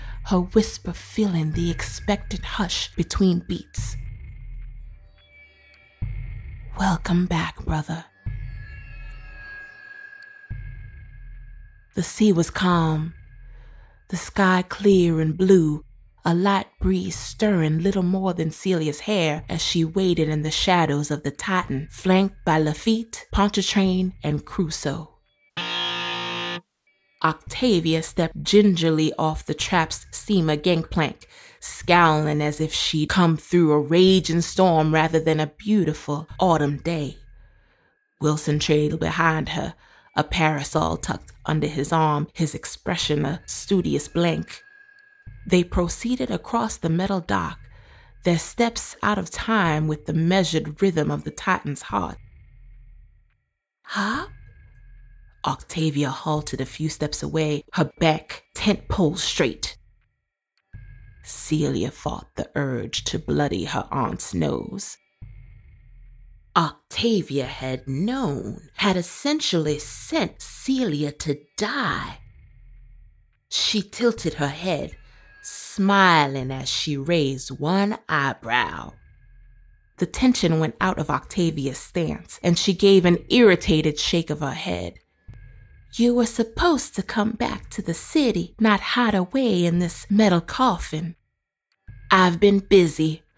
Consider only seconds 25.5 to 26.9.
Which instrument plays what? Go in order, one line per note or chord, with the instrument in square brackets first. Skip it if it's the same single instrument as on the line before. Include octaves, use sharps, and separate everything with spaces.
[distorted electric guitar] F3 A#4